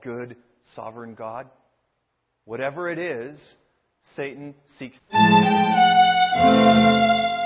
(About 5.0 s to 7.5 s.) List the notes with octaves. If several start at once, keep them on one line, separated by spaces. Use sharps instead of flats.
A2 F3 G#3 A5
G5
F#5
E2 C3 E3 A3 C4 F5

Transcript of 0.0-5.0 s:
good, sovereign God. Whatever it is, Satan seeks